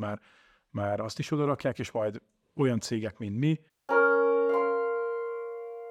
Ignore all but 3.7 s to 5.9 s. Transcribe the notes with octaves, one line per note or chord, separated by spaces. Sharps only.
C#4 A#4
F5 C6